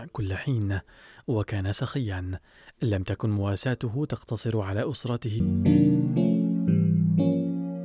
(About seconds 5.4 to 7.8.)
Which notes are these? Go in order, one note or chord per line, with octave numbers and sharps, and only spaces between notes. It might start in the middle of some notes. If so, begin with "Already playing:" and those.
Already playing: F#2 D#3 F#3 A#3
C3 D#3 F#3 A#3 D4
F3 A3 C#4
G#2 E3 G3
F3 A#3 C#4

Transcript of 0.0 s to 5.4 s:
كل حين وكان سخيا. لم تكن مواساته تقتصر على أسرته